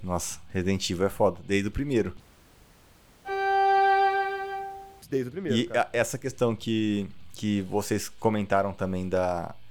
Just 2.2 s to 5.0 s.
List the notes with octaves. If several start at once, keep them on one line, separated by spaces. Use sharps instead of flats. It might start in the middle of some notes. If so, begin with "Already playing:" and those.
G4 G5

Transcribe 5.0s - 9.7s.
Desde o primeiro. E a- essa questão que, que vocês comentaram também da,